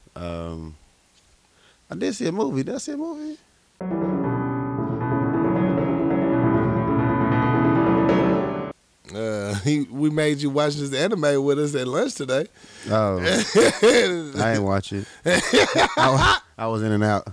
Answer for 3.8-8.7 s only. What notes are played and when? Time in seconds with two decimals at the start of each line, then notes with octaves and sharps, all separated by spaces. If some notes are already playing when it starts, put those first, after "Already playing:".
3.81 F#3
3.91 E3 G3
4.01 D3 F#3
4.12 C#3 E3
4.24 B2 D3
4.78 A2 C#3
4.89 A2
5.01 B2
5.11 A2 C#3
5.23 B2 D3
5.33 C#3 E3
5.45 D3 F#3
5.55 D3 F#3
5.67 C#3 E3
5.77 D3 F#3
5.88 C#3 E3
6.00 C#3 E3
6.11 F#3 A3
6.22 E3 G3
6.32 B2
6.43 A2
6.54 A2
6.65 A2
6.76 A2
6.88 A2 C#3
6.99 B2
7.09 A2
7.21 A2
7.32 B2
7.42 B2 D3
7.54 C#3 E3
7.65 C#3 E3
7.76 E3 G3
7.86 F#3 A3
7.98 E3 G3
8.09 F#3 A3
8.19 D3 F#3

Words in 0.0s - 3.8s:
Um, I did see a movie. Did I see a movie?